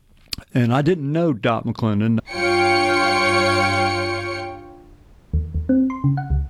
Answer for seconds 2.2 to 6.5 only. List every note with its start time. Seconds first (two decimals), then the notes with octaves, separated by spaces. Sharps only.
2.32 G2 F4 C#5 G5 C#7
5.33 D#2
5.54 D#2
5.69 C4
5.90 C6
6.04 C#3
6.17 F#5
6.30 C#2